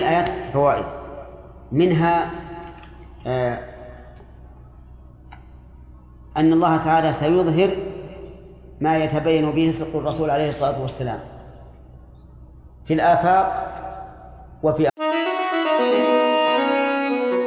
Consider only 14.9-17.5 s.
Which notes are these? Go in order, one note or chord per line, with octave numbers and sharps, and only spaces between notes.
D#4
E4
F#4
F#4
E4
D#4
B3
G#3 B3 D#4
B3
C#4
B3
F#3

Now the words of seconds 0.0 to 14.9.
الآيات فوائد. منها آه، أن الله تعالى سيظهر ما يتبين به صدق الرسول عليه الصلاة والسلام في الآفاق وفي